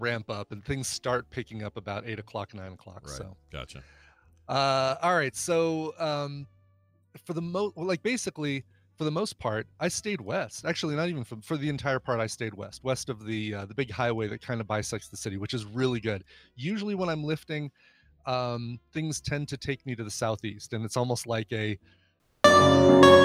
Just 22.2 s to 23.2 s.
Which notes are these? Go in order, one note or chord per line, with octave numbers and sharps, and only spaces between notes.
F#2 D5
C#3
F#3
F#2
C#5